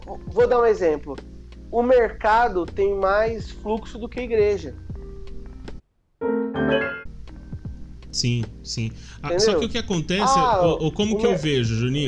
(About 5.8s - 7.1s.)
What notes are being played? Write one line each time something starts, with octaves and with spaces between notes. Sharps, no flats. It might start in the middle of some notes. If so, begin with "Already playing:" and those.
A3 C4 A#4
D2 G3 C4 G6
A4 C#5 G6 G#6 D#7 F#7
F6 C7 E7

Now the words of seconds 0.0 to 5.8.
vou dar um exemplo o mercado tem mais fluxo do que a igreja.